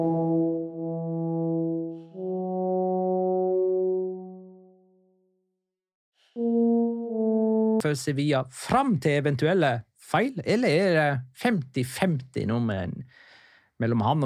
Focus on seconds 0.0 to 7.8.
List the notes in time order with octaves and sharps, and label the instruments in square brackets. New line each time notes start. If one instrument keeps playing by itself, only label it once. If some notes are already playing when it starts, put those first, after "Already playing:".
Already playing: [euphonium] E3
E3
F#3
A#3
A3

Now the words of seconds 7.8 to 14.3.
for Sevilla fram til eventuelle feil, eller er det 50-50 nå med en, mellom han